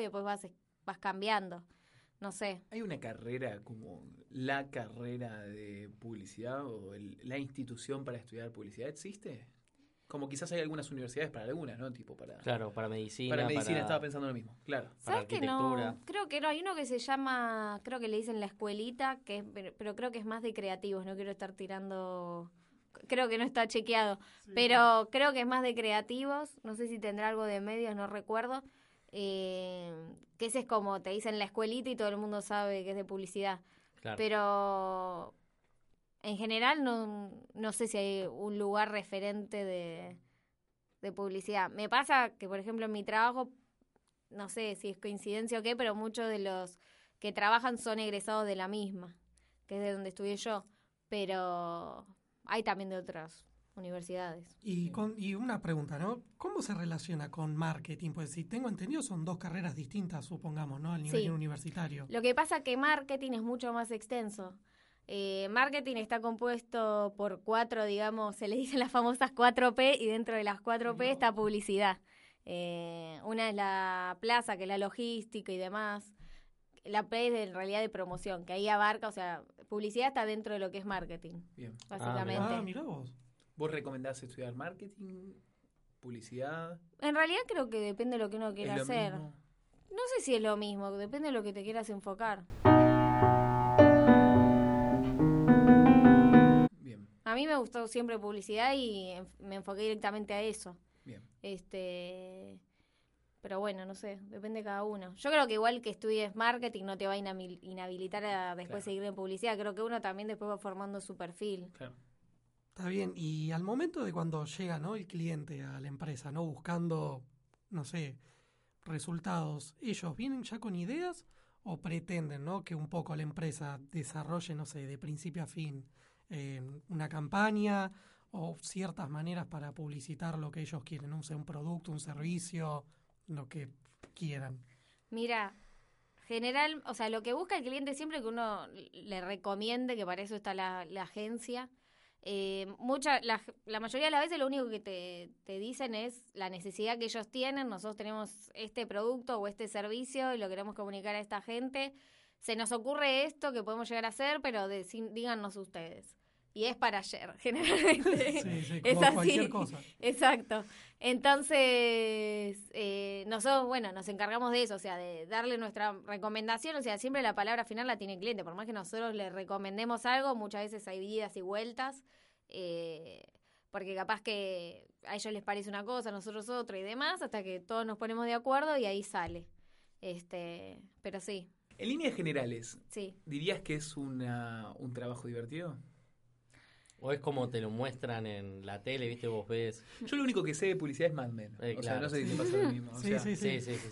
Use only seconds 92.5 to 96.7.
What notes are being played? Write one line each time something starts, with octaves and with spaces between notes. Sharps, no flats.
B2 D#4
B2
B2 D4
B3
B2
C3
D#3
C3 B3
B3
D#3
C4
C3 B3
D#3 B3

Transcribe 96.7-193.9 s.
Bien, A mí me gustó siempre publicidad y me enfoqué directamente a eso. bien. Este, pero bueno, no sé, depende de cada uno. Yo creo que igual que estudies marketing no te va a inhabil- inhabilitar a después Claro. seguir en publicidad. Creo que uno también después va formando su perfil. Claro. Está bien. Y al momento de cuando llega, ¿no? El cliente a la empresa, ¿no? Buscando, no sé, resultados, ¿ellos vienen ya con ideas o pretenden, ¿no? Que un poco la empresa desarrolle, no sé, de principio a fin eh, una campaña o ciertas maneras para publicitar lo que ellos quieren, ¿no? Sea, un producto, un servicio, lo que quieran. Mira, general, o sea, lo que busca el cliente siempre que uno le recomiende, que para eso está la, la agencia. Eh, mucha, la, la mayoría de las veces lo único que te, te dicen es la necesidad que ellos tienen. Nosotros tenemos este producto o este servicio y lo queremos comunicar a esta gente. Se nos ocurre esto que podemos llegar a hacer, pero de- sin- díganos ustedes. Y es para ayer, generalmente. Sí, sí, es como así. cualquier cosa. Exacto. Entonces, eh, nosotros, bueno, nos encargamos de eso, o sea, de darle nuestra recomendación, o sea, siempre la palabra final la tiene el cliente, por más que nosotros le recomendemos algo, muchas veces hay idas y vueltas, eh, porque capaz que a ellos les parece una cosa, a nosotros otra y demás, hasta que todos nos ponemos de acuerdo y ahí sale. Este, pero sí, En líneas generales, sí. ¿dirías que es una, un trabajo divertido? O es como te lo muestran en la tele, ¿viste? Vos ves. Yo lo único que sé de publicidad es Mad Men. Eh, o sea, claro. no sé si te pasa lo mismo. O Sí, sea, sí, Sí, sí, sí.